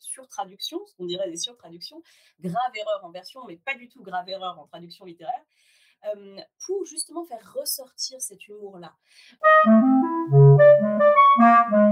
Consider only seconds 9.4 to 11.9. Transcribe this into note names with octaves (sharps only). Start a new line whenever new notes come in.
D#5
A3
C4
E4
C#3
D5
G#3
D5
C#6
A#3
G#3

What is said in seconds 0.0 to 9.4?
surtraductions, ce qu'on dirait des surtraductions, grave erreur en version, mais pas du tout grave erreur en traduction littéraire, pour justement faire ressortir cet humour-là.